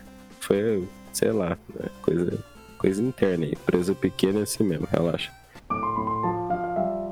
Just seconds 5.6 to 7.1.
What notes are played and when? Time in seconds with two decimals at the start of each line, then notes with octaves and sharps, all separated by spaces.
5.70 A2 D6
5.83 C6
5.96 A2 B5
6.07 C6
6.23 F3 A5
6.50 F3 F5
6.64 F5
6.76 G3 E5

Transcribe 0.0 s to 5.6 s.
foi, sei lá, né? coisa, coisa interna. Empresa pequena é assim mesmo, relaxa.